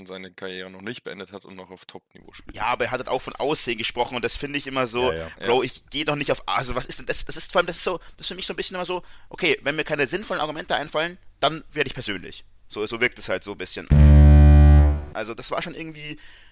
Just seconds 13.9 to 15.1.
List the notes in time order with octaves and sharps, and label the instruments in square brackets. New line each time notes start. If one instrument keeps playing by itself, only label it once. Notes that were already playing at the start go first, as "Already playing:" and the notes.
[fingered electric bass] D2